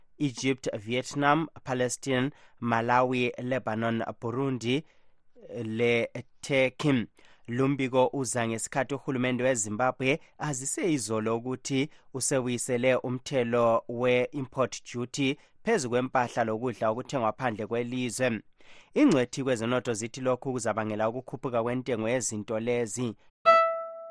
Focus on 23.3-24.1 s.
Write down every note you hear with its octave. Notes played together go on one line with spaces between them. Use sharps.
E5